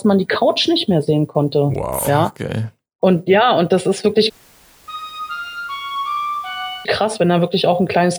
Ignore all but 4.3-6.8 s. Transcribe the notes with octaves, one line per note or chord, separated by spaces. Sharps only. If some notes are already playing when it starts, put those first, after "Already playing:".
D#6
F6
C#6
D6
F#5